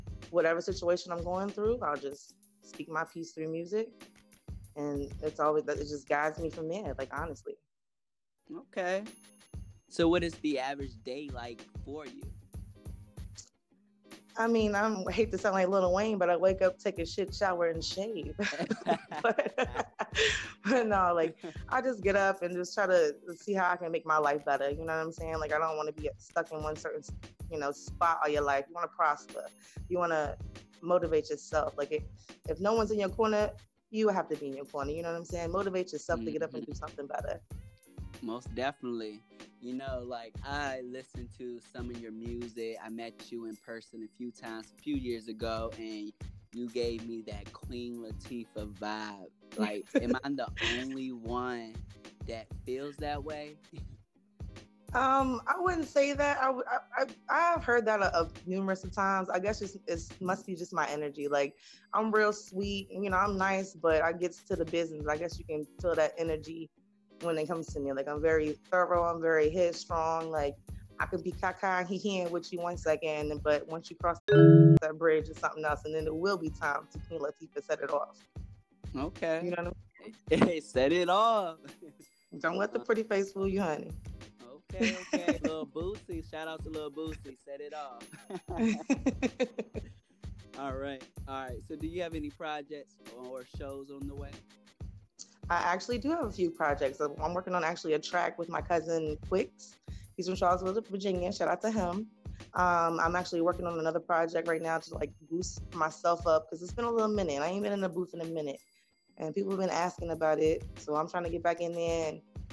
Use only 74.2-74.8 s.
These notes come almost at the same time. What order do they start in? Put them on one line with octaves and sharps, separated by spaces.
G#4 D3 E4 E3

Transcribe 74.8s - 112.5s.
that bridge, it's something else, and then it will be time to Queen Latifah set it off. Okay. You know what I mean? Hey, set it off. Don't let the pretty face fool you, honey. Okay, okay. Lil Boosie. Shout out to Lil Boosie. Set it off. all right. All right. So do you have any projects or shows on the way? I actually do have a few projects. I'm working on actually a track with my cousin Quicks. He's from Charlottesville, Virginia. Shout out to him. Um, I'm actually working on another project right now to like boost myself up because it's been a little minute. I ain't been in the booth in a minute, and people have been asking about it. So I'm trying to get back in there and